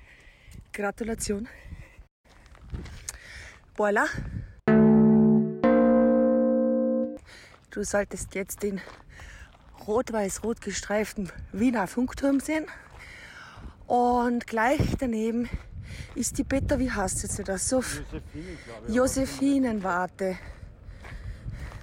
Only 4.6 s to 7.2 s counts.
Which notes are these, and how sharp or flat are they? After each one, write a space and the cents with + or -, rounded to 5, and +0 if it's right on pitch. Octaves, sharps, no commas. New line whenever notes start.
D#3 +5 A3 -10 F#4 +0
A#3 +0 D4 +15 C5 +0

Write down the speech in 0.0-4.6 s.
Gratulation. Voila,